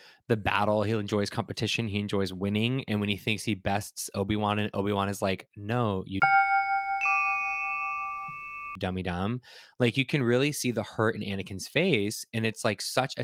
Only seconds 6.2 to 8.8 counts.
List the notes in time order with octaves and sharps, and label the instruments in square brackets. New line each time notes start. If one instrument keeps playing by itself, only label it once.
[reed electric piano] G5 F6 [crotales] C#7
[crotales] D6 D#7 E7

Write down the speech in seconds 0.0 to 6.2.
the battle. He enjoys competition. He enjoys winning. And when he thinks he bests Obi Wan, and Obi Wan is like, "No, you